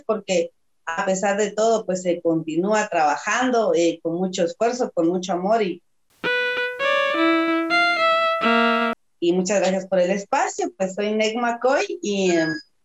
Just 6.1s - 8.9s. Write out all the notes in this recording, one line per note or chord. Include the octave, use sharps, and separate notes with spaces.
B4
C#5 D5
E4
F5 C7
E5
A#3 E5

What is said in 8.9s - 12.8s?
y muchas gracias por el espacio. Pues soy Neg McCoy y